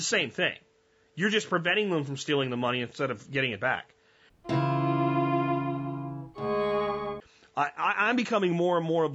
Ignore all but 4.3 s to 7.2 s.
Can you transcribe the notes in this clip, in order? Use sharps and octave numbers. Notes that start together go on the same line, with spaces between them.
C#3 E3 E4 F4
D2 G#3 C#6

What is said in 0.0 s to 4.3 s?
the same thing. You're just preventing them from stealing the money instead of getting it back.